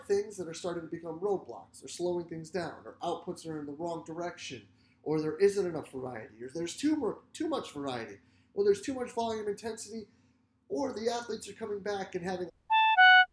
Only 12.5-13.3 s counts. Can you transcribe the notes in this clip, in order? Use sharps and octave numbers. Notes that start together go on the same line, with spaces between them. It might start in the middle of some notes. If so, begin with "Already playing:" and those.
A5
F#5